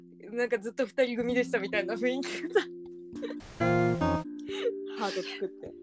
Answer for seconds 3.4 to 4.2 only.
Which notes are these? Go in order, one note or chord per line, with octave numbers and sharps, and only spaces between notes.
A#2 E3 F4 C5 G5
F2 C#4 D#4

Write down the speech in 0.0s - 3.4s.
なんかずっと二人組でしたみたいな雰囲気がさ。